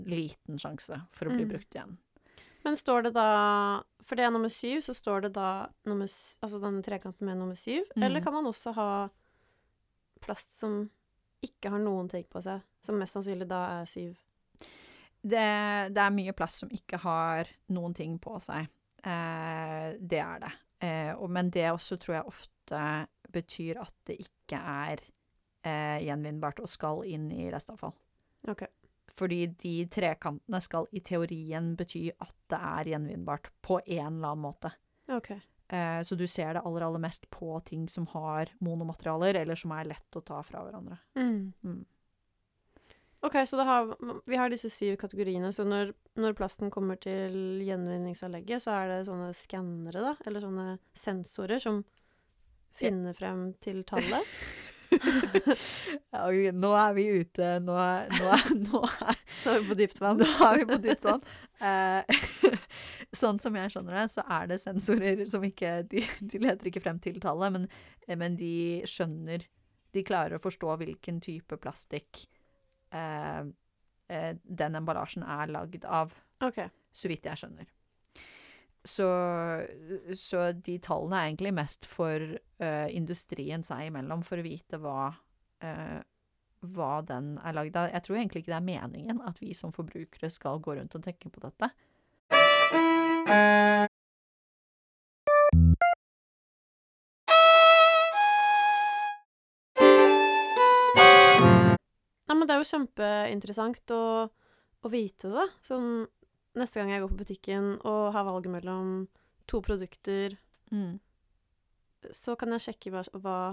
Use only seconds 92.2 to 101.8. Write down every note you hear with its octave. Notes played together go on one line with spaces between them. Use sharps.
D5 E5
E4
G#3
D5
E2
F5
E5
G#5
D4 G4 A4 C5
A5
B4
G4 C5 C#5 F#5 C#6 D#6
F#2 A2 C3 F3